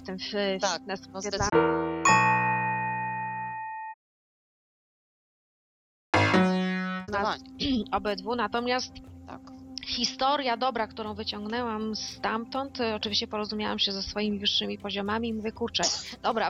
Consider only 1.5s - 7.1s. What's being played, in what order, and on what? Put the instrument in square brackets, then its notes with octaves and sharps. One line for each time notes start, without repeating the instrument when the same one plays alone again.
[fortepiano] E2 A#4
[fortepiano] B1 C#6 [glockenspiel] A5 A#6 D#7
[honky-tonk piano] G#1
F#3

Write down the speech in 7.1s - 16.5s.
nas obydwu. Natomiast Tak. Historia dobra, którą wyciągnęłam stamtąd, y, oczywiście porozumiałam się ze swoimi wyższymi poziomami i mówię, kurczę, dobra,